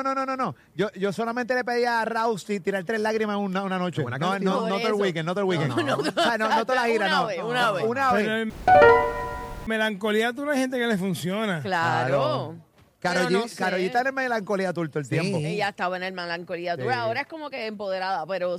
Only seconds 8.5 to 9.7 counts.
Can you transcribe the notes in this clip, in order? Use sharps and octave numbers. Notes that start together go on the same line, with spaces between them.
F#5
D5
A#4
B5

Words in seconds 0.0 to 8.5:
no, no, no, no. Yo, yo solamente le pedí a Rousty tirar tres lágrimas una, una noche. No, no, Por no todo el weekend, no todo el weekend. No, no, O sea, no, no toda la gira, Una no. vez, una vez. Una vez. Pero en